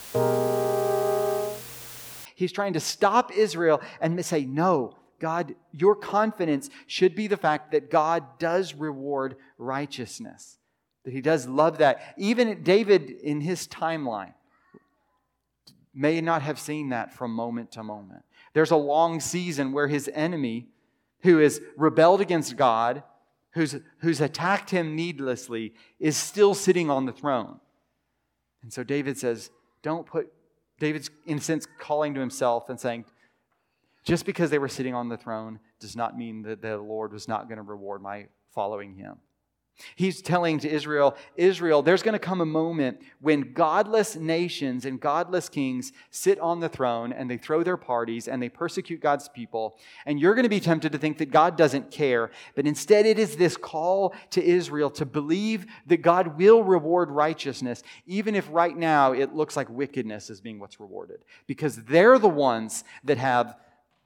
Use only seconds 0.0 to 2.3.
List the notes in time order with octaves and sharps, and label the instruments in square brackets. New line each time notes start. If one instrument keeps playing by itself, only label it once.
[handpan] B2 A#4 [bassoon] G#3 [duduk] G4